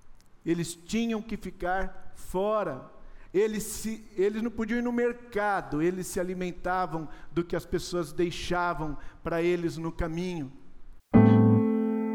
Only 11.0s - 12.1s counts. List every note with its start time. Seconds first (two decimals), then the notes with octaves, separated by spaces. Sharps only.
11.14 A2 G3 A3 B3 C4 D4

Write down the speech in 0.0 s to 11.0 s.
eles tinham que ficar fora. Eles, se, eles não podiam ir no mercado, eles se alimentavam do que as pessoas deixavam para eles no caminho.